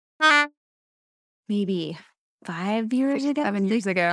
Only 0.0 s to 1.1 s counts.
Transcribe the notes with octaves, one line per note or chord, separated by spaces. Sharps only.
D#4
D4